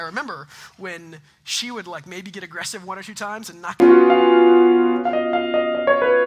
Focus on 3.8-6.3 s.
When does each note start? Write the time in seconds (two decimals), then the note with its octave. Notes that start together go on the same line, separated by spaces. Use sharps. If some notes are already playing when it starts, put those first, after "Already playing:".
Already playing: B3 C#4 F4
3.89 F#4
4.10 F5
5.05 F5
5.13 D#5
5.33 F5
5.54 D#5
5.75 D#5
5.87 C#5
6.02 B4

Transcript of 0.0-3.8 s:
I remember when she would like maybe get aggressive one or two times and knock